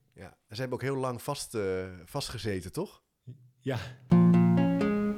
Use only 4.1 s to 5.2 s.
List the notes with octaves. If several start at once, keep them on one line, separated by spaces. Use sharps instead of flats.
A#2 F3
A#2
C#4
G#3